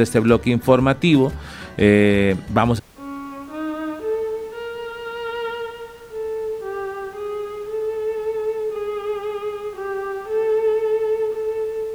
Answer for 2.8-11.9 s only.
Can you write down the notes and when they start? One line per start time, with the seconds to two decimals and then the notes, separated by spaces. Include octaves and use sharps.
2.99 C#4
3.51 D#4
4.03 A4
4.55 A#4
6.11 A4
6.63 G4
7.16 G#4
7.68 A4
8.72 G#4
9.76 G4
10.29 A4
11.33 A4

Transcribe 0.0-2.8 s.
de este bloque informativo. vamos